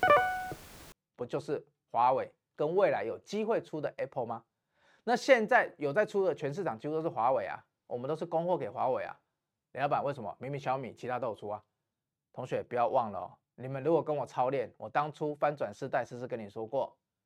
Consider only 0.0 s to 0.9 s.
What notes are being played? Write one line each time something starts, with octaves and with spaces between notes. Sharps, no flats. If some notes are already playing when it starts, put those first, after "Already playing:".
F#5
D5
F#5